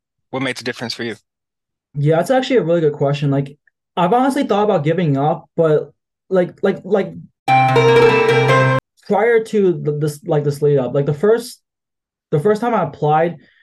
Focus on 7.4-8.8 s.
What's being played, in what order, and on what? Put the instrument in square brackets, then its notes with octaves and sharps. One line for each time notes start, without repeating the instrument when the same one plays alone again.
[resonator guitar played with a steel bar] C3 G5
C3
A#4
A#3
A#4
A4
G3
C3 A#4
C3 C5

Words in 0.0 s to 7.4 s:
What made the difference for you? Yeah, that's actually a really good question. Like I've honestly thought about giving up, but like like like